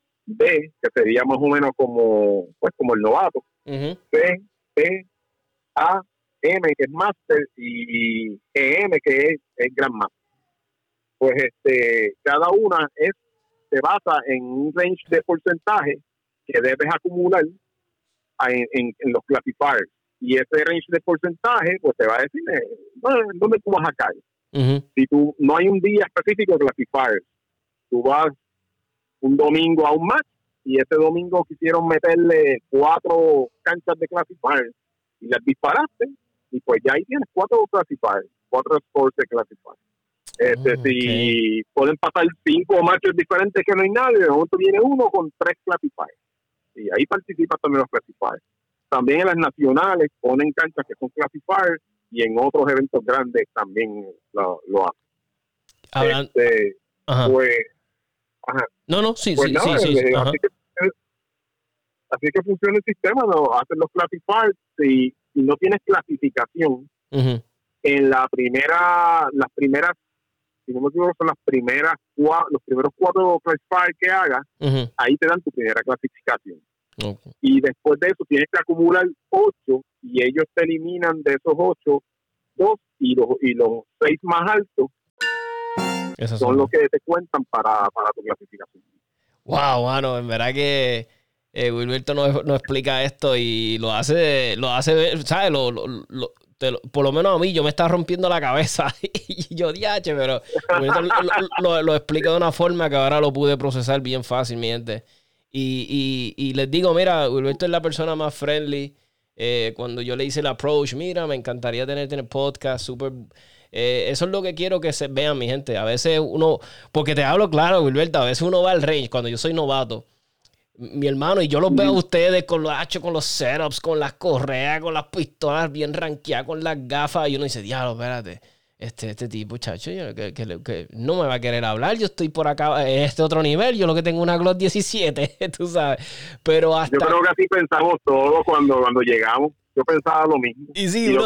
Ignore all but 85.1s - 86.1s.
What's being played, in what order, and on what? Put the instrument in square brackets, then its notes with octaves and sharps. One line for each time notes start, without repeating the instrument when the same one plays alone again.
[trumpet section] A#4 [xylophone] F#6 A6 F7
[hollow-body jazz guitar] F#3 C4 [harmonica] F5 A5 F6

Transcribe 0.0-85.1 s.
D, que sería más o menos como pues como el novato, C, P, A, M que es Master y EM que es, es Grand Master pues este, cada una es se basa en un range de porcentaje que debes acumular en, los classifiers. Y ese range de porcentaje, pues te va a decir eh, dónde tú vas a caer. Si tú no hay un día específico de classifiers, tú vas un domingo a un match y ese domingo quisieron meterle cuatro canchas de classifiers y las disparaste y pues ya ahí tienes cuatro classifiers, cuatro scores de classifiers. Este, oh, si pueden pasar cinco matches diferentes que no hay nadie, de momento viene uno con tres classifiers. Y ahí participan también los classifiers. También en las nacionales ponen canchas que son classifiers y en otros eventos grandes también lo, lo hace. Este, pues, no, no, sí, pues sí, sí, eh, Así, que, así que funciona el sistema, ¿no? hacen los classifieds y, y no tienes clasificación en la primera, las primeras, si no me equivoco, son las primeras los primeros cuatro classifieds que hagas, ahí te dan tu primera clasificación. Y después de eso tienes que acumular ocho y ellos te eliminan de esos ocho dos y los, y los seis más altos